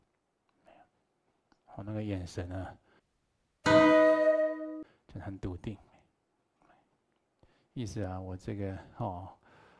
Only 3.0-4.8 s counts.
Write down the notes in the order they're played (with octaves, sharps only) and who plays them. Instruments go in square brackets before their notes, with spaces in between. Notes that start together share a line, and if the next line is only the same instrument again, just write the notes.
[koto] D#4 B4 [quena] D#5